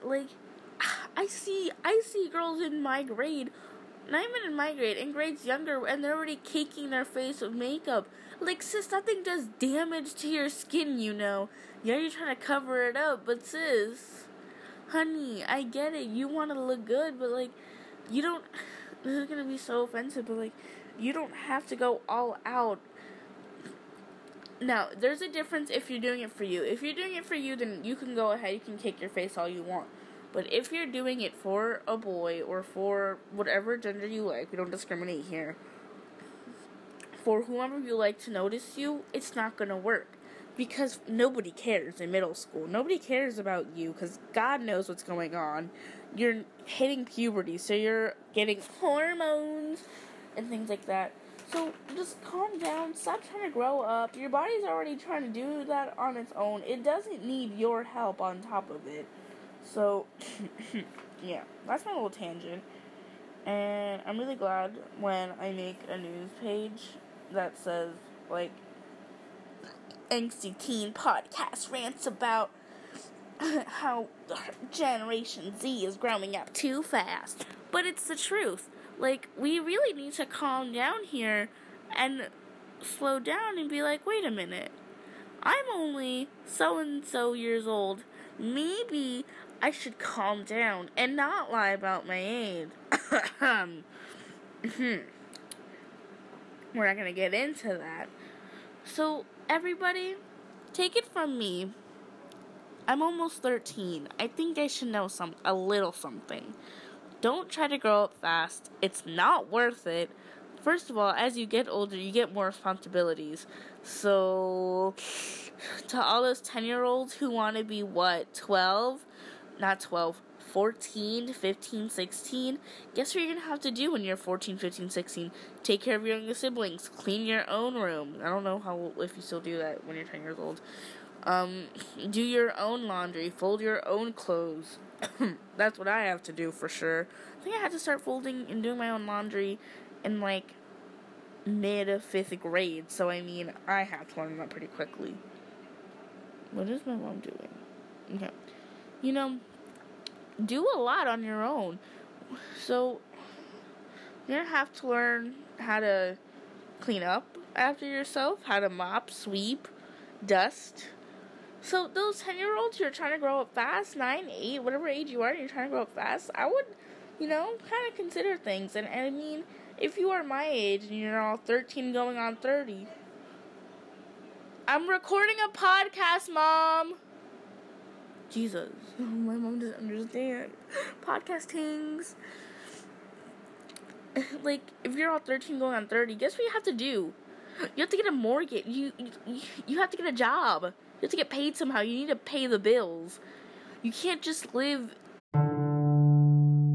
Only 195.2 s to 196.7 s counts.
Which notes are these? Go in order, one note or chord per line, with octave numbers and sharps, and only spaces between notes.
D3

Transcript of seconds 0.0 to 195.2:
Like I see, I see girls in my grade not even in my grade, in grades younger, and they're already caking their face with makeup. Like, sis, that thing does damage to your skin, you know. Yeah, you're trying to cover it up, but sis, honey, I get it. You want to look good, but like, you don't. This is gonna be so offensive, but like, you don't have to go all out. Now, there's a difference if you're doing it for you. If you're doing it for you, then you can go ahead, you can cake your face all you want. But if you're doing it for a boy or for whatever gender you like, we don't discriminate here. For whoever you like to notice you, it's not gonna work. Because nobody cares in middle school. Nobody cares about you because God knows what's going on. You're hitting puberty, so you're getting hormones and things like that. So just calm down, stop trying to grow up. Your body's already trying to do that on its own. It doesn't need your help on top of it. So, yeah, that's my little tangent. And I'm really glad when I make a news page that says, like, Angsty Teen Podcast rants about how Generation Z is growing up too fast. But it's the truth. Like, we really need to calm down here and slow down and be like, wait a minute. I'm only so and so years old. Maybe I should calm down and not lie about my age. We're not going to get into that. So, everybody, take it from me. I'm almost 13. I think I should know some a little something. Don't try to grow up fast. It's not worth it. First of all, as you get older, you get more responsibilities. So, to all those 10 year olds who want to be what, 12? Not 12, 14, 15, 16. Guess what you're gonna have to do when you're 14, 15, 16? Take care of your younger siblings, clean your own room. I don't know how if you still do that when you're 10 years old. Um, do your own laundry, fold your own clothes. That's what I have to do for sure. I think I had to start folding and doing my own laundry in like mid fifth grade, so I mean, I have to learn that pretty quickly. What is my mom doing? Okay you know, do a lot on your own. So you're gonna have to learn how to clean up after yourself, how to mop, sweep, dust. So those ten year olds who are trying to grow up fast, nine, eight, whatever age you are, you're trying to grow up fast, I would, you know, kind of consider things. And, and I mean, if you are my age and you're all thirteen going on thirty, I'm recording a podcast, mom. Jesus. My mom doesn't understand. Podcastings. like, if you're all 13 going on 30, guess what you have to do? You have to get a mortgage. You, you, you have to get a job. You have to get paid somehow. You need to pay the bills. You can't just live